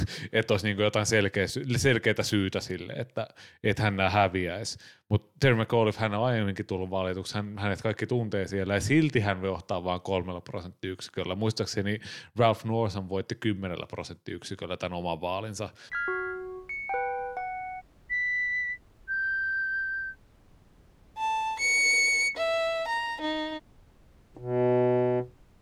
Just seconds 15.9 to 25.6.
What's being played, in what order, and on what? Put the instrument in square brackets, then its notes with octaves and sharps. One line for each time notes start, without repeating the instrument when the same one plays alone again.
[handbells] F6 G#6 B6
F#4
C#7
B4 G5
F#5
[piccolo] B6
G6
[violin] A5
C#7
E5
A#5
D#4
[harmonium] B2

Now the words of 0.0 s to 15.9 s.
että olisi niin kuin jotain selkeä, selkeää syytä sille, että, että hän häviäisi. Mutta Terry McAuliffe, hän on aiemminkin tullut valituksi, hän, hänet kaikki tuntee siellä ja silti hän johtaa vain kolmella prosenttiyksiköllä. Muistaakseni Ralph Northam voitti kymmenellä prosenttiyksiköllä tämän oman vaalinsa